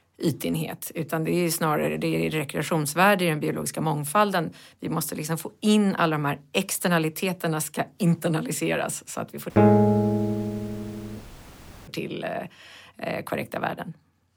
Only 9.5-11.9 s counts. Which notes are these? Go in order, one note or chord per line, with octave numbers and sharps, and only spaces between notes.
A2 G#3